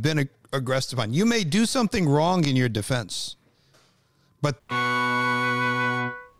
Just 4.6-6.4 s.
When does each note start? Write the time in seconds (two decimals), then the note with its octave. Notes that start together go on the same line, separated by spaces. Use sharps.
4.71 B2 B4 C#6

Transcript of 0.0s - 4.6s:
been aggressed upon. You may do something wrong in your defense, but